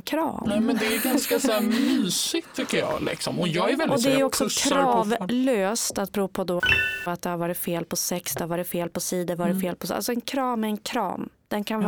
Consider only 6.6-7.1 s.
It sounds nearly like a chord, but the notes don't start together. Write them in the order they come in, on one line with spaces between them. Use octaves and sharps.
F#6 F#7 E7 A6